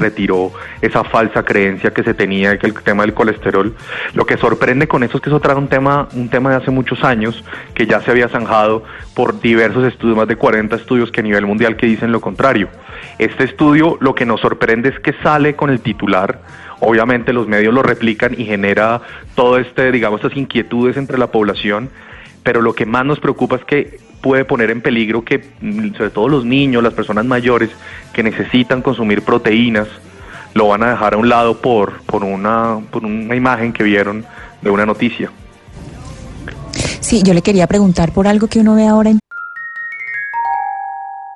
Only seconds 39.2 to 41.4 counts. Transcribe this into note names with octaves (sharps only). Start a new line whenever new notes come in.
F6
E6
A#6
A#6
C#7
C7
A#6
G#6
A#5
G5
G#5